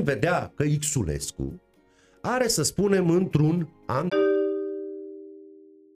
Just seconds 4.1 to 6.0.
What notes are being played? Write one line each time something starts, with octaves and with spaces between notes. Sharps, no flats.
D#4 G4 D5